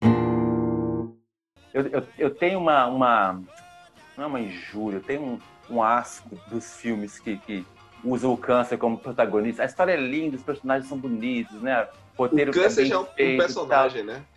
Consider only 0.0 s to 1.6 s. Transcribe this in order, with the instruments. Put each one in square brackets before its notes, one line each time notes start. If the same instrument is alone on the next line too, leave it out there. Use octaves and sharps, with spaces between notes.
[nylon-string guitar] E2 A#2 A#3 C#4 D4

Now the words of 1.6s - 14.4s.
Eu, eu, eu tenho uma, uma. Não é uma injúria, tenho um, um asco dos filmes que, que usam o câncer como protagonista. A história é linda, os personagens são bonitos, né? O roteiro O câncer bem já é um- feito personagem, né?